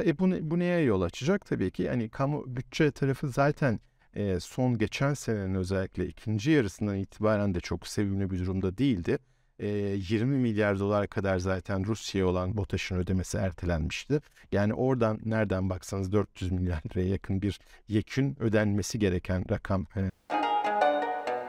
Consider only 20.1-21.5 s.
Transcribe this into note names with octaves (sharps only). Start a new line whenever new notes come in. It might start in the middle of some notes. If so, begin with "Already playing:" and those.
D3 F3 D#4 G#4
G#4 A#4
G#3 G#4
D3 D5 F#5
A#4
B2